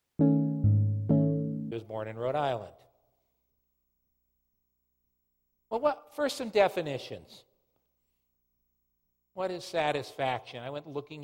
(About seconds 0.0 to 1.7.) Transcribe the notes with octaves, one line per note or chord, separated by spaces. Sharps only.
D#3 A3 C#4
G#2
D#3 A3 C#4